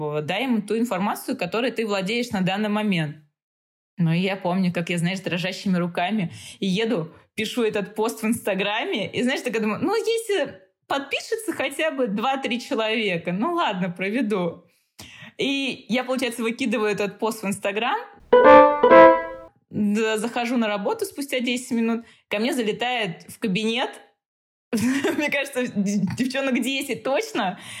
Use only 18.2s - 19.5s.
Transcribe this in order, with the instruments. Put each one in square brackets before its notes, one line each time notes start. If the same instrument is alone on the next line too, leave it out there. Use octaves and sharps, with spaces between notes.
[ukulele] B4
[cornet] D4 [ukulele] C5
[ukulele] B4
[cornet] E4 [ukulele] C5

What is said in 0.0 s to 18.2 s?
Дай им ту информацию, которой ты владеешь на данный момент. Ну, и я помню, как я, знаешь, дрожащими руками еду, пишу этот пост в Инстаграме, и, знаешь, так я думаю, ну, если подпишется хотя бы 2-3 человека. Ну ладно, проведу. И я, получается, выкидываю этот пост в Инстаграм,